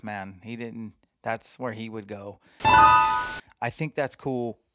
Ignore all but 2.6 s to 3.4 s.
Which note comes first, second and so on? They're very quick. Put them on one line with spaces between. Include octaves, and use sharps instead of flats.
A5 B5 F#6 D#6